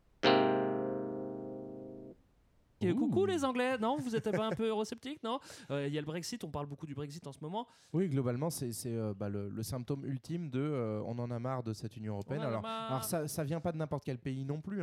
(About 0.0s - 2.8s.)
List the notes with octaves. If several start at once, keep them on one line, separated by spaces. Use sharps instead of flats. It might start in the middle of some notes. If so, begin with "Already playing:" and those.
G#2 C3 A#3 C4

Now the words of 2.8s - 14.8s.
Ouh. Coucou les Anglais, non Vous êtes pas un peu eurosceptiques, non? Euh, Il y a le Brexit, on parle beaucoup du Brexit en ce moment. Oui, globalement, c'est euh, bah, le, le symptôme ultime de euh, on en a marre de cette Union européenne. Alors ça, ça vient pas de n'importe quel pays non plus.